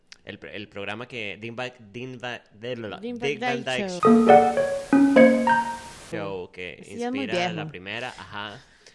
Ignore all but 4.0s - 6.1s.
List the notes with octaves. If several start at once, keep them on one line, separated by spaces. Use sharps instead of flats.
A#3 A4 D#6
G#4 A4 D5 F#5
C#5
C#4
A#3 C5 D#5 G#6 C#7
A#5 G6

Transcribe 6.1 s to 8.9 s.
Show, que muy inspira la primera, ajá.